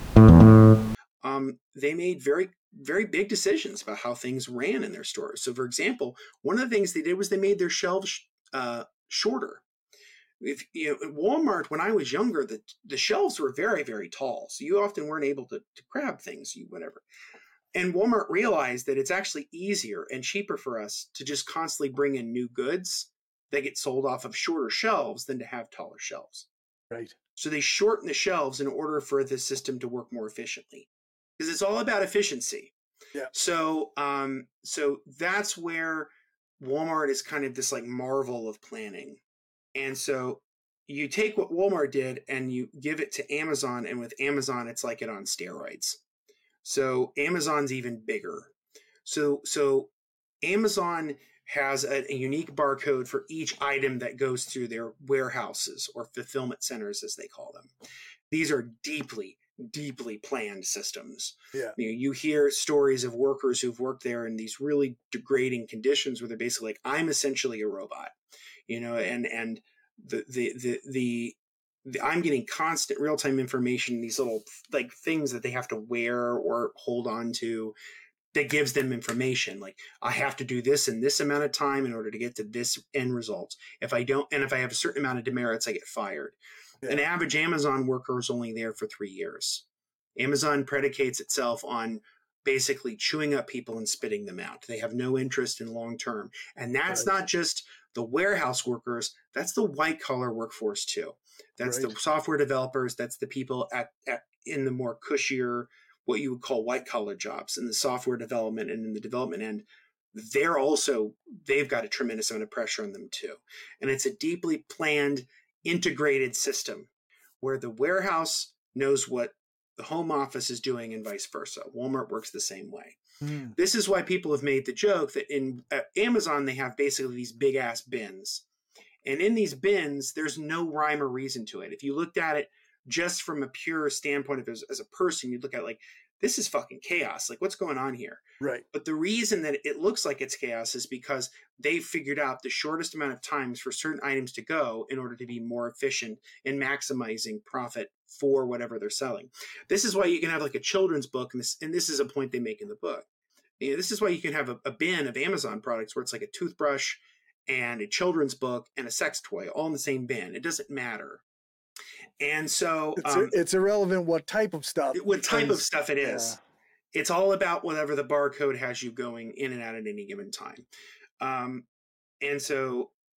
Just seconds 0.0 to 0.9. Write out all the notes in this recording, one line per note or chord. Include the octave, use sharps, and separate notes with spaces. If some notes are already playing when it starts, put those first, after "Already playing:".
A2
E2
A2